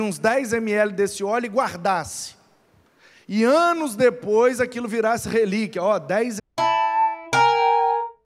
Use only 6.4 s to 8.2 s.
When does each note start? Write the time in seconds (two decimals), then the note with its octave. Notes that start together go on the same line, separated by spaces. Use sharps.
6.58 E4 A5
7.33 A#4 G5 G#5